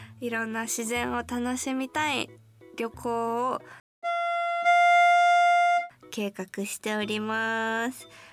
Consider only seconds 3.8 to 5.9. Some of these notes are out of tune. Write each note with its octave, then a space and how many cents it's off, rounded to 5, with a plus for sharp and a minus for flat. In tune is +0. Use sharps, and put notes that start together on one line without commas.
F5 -25
F5 +5